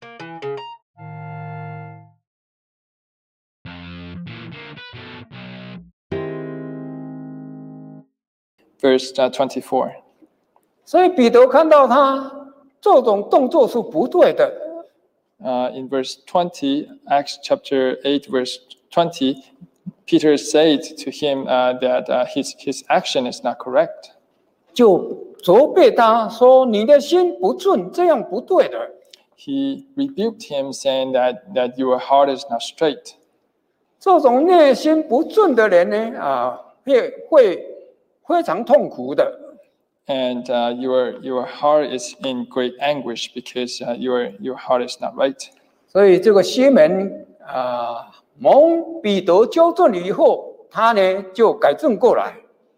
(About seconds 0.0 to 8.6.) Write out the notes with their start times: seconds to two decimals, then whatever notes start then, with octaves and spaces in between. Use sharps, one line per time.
0.02 A#3
0.20 E3
0.42 C#3
0.57 A#5
0.98 A2 D#3 F5 A5
3.66 F2
4.27 A#2 E3
4.52 D3 A#3
4.77 B4
4.94 B2 A3
5.32 B1
6.11 D#3 G#3 C4 E4 G4 G#4